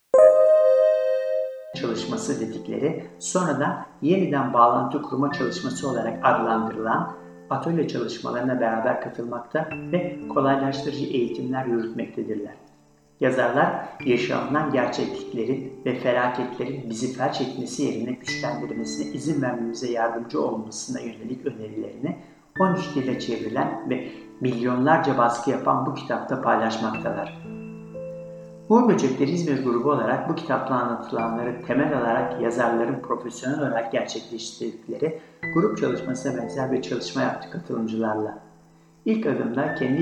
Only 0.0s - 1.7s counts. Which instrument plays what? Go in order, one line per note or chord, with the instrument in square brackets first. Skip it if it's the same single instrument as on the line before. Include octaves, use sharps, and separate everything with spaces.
[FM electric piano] C5 D#5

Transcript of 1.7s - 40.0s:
çalışması dedikleri, sonra da yeniden bağlantı kurma çalışması olarak adlandırılan atölye çalışmalarına beraber katılmakta ve kolaylaştırıcı eğitimler yürütmektedirler. Yazarlar yaşanılan gerçekliklerin ve felaketlerin bizi felç etmesi yerine güçlendirmesine izin vermemize yardımcı olmasına yönelik önerilerini 13 dile çevrilen ve milyonlarca baskı yapan bu kitapta paylaşmaktalar. Uğur Böcekleri İzmir grubu olarak bu kitapta anlatılanları temel alarak yazarların profesyonel olarak gerçekleştirdikleri grup çalışmasına benzer bir çalışma yaptık katılımcılarla. İlk adımda kendi